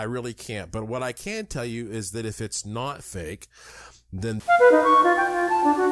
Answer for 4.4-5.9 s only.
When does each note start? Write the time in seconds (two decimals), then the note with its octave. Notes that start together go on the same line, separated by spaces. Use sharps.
4.48 F5
4.60 B4
4.72 D#4
4.84 C#6
5.04 F4
5.17 G5
5.32 F4
5.50 A5
5.64 D4
5.77 F#4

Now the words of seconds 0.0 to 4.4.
really can't. But what I can tell you is that if it's not fake, then